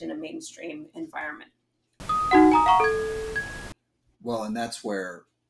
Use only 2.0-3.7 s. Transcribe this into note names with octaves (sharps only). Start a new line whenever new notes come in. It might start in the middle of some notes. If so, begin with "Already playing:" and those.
D#6
D#4 F#4 F#5
G#5 A#5 D#6
F5 F#5 A#5 C#6
A4 G#6
G#6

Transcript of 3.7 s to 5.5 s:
Well, and that's where